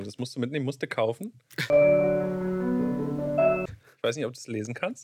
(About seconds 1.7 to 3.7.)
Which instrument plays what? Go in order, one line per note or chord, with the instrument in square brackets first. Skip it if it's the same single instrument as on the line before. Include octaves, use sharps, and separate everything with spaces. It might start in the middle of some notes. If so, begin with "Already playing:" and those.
Already playing: [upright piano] D3 [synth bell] D5
[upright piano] F#3
F#4
F#3
F#3
B3
D3
D3
D4
[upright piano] F#3 [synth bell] E5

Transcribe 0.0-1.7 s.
Das musst du mitnehmen, musst du kaufen.